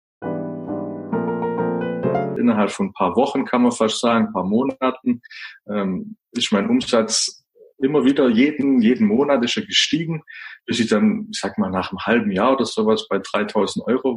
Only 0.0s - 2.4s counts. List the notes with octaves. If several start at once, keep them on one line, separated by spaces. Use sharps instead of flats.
G#2 E3 G3 B3 D4 B4
G#2 E3 G3 B3 D4
A#2 F3 A3 C4 A#4
A#4
A#4
A#2 F3 A3 C4 A#4
B4
C#3 F#3 A3 D4 C5
F5